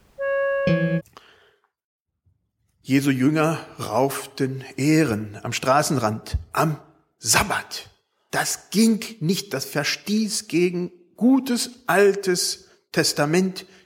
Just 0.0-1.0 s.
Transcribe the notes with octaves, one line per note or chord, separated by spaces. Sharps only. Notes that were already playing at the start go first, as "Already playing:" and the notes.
C#5
E3 F3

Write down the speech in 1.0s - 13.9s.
Jesu Jünger rauften Ehren am Straßenrand, am Sabbat. Das ging nicht, das verstieß gegen gutes altes Testament,